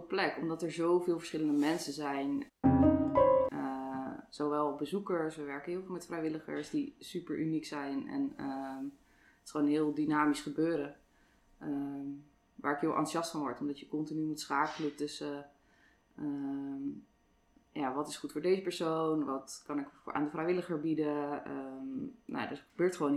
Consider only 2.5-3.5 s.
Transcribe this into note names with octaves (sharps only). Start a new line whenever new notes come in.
F2 C#3
D#4
C5 C#5 B5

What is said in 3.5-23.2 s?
Uh, zowel bezoekers, we werken heel veel met vrijwilligers die super uniek zijn. En uh, het is gewoon een heel dynamisch gebeuren. Uh, waar ik heel enthousiast van word, omdat je continu moet schakelen tussen ehm, ja, wat is goed voor deze persoon, wat kan ik aan de vrijwilliger bieden. Ehm, nou, er gebeurt gewoon